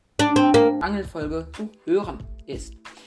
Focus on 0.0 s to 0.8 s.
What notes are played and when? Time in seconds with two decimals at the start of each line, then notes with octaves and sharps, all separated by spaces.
0.19 D4
0.36 C4
0.54 A#3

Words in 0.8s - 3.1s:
Angelfolge zu hören ist.